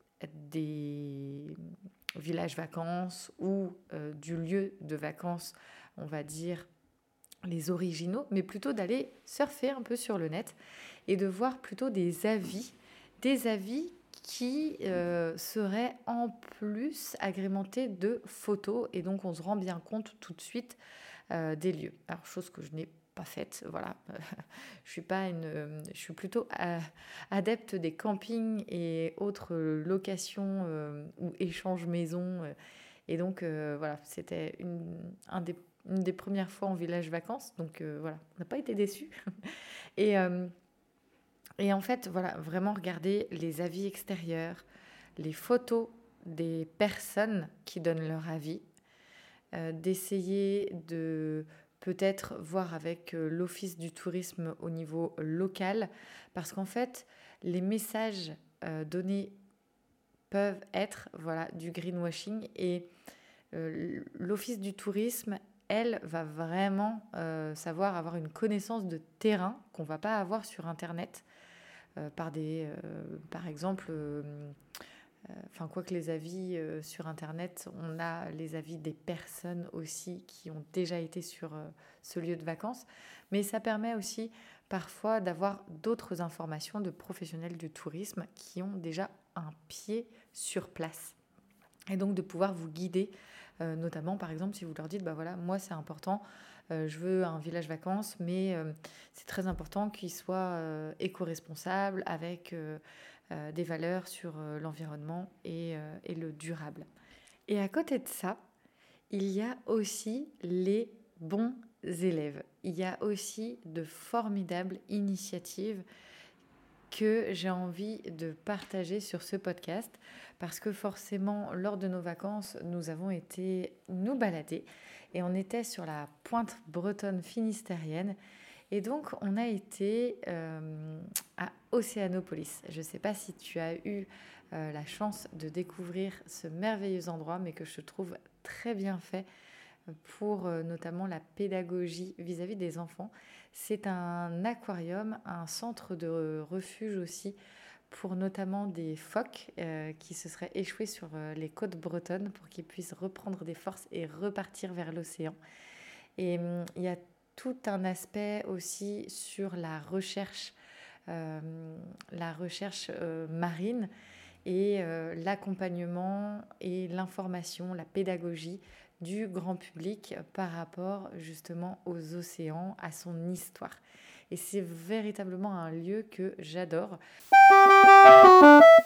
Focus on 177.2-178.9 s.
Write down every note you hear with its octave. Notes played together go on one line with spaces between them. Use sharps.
G5
G4
G5
G4
E5
F#4
D4
E5